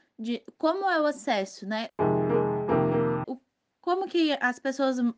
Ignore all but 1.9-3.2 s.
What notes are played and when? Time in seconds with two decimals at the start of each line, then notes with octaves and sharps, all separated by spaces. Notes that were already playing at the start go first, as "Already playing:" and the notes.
1.99 F2 C3 D#3 G#3
2.29 A#3
2.34 G#3
2.68 F2 C3 D#3 A#3
2.92 A#3